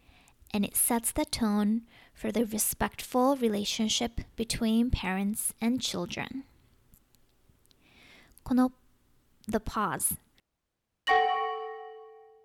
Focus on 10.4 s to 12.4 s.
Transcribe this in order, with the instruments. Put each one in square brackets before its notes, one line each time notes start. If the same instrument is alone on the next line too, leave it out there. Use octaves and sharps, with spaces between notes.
[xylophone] A4 F#5 G5 C#6 A#6 F#7